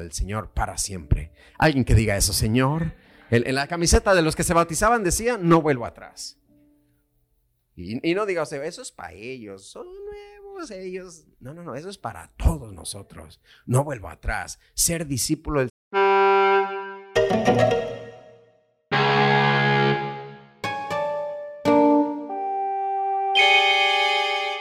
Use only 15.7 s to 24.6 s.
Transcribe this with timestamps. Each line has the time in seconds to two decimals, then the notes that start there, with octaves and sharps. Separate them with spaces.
15.94 G3
17.16 G4 A#4 D#5 A#5 B5
17.30 F#3 A3
17.45 C#2 A#2 F#3 B3 A#5 D6
17.59 C#5 D#5 E5
17.71 A#4
18.92 C#2 G#4
20.64 C#5 G#5
20.90 D5 A5
21.65 A#3 D4
22.30 G4
23.35 G#4 D5 C#7 D#7 G7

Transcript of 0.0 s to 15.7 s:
del Señor para siempre. Alguien que diga eso, Señor. En, la camiseta de los que se bautizaban decía, no vuelvo atrás. Y, no diga, eso es para ellos, son nuevos ellos. No, no, no, eso es para todos nosotros. No vuelvo atrás. Ser discípulo del